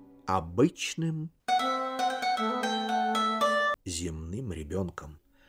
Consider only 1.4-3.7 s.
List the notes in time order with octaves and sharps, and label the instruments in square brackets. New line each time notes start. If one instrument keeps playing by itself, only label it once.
[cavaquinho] F#5
[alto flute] C4 [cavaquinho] E5
[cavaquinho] F#5
G5
F#5
[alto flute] A3 [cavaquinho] E5
[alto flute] B3
[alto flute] A3 [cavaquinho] G5
[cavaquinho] F#5
E5
D5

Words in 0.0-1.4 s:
обычным